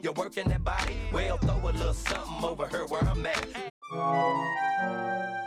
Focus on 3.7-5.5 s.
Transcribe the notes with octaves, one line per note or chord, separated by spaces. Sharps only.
D6
C#3 E3 C#6
B5
A#5
G5
A#2 F#3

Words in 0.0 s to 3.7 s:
You're working that body, well throw a little something over her where I'm at.